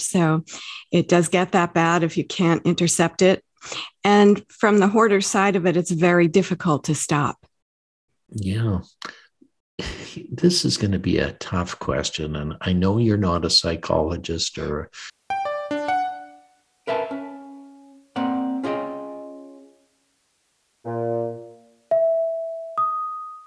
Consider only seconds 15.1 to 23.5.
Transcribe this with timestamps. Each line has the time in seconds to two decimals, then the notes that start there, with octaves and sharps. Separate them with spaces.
15.30 G5
15.45 D5
15.71 D4
15.88 F#5
16.87 A#4 B4 E5 G#5 A5
17.11 C#4
18.16 A#3 C4 D5 F#5
18.64 C#4 F4 G#4 D#5 G5
20.85 A#2
21.91 E5
22.78 D#6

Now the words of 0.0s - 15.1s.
So it does get that bad if you can't intercept it. And from the hoarder side of it, it's very difficult to stop. Yeah this is going to be a tough question. And I know you're not a psychologist or